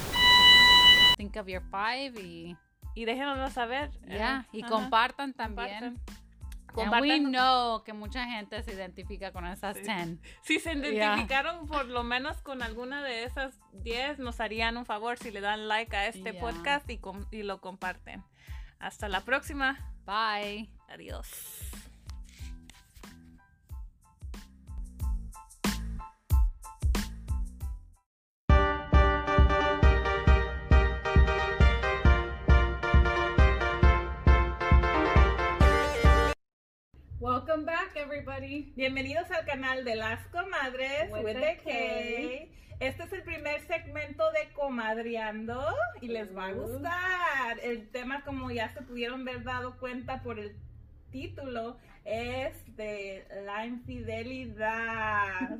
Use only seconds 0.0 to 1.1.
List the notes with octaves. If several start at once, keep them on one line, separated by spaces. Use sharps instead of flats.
B5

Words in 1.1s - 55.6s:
Think of your five y Y déjenoslo saber. ya. eh, y ajá, compartan también. compartan. And we know que mucha gente se identifica con esas Sí. 10. Si se identificaron por lo menos con alguna de esas 10, nos harían un favor si le dan like a este podcast y, com- y lo comparten. Hasta la próxima. Bye. Adiós. Welcome back, everybody. Bienvenidos al canal de las comadres With with the K. K. Este es el primer segmento de Comadreando y les va a gustar. El tema, como ya se pudieron ver dado cuenta por el título, es de la infidelidad.